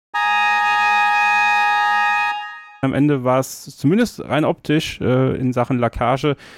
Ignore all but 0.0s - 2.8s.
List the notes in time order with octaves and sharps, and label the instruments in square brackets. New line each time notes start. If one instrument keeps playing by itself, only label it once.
[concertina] G#5 A#5 D#6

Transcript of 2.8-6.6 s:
Am Ende war es zumindest rein optisch äh, in Sachen Lackage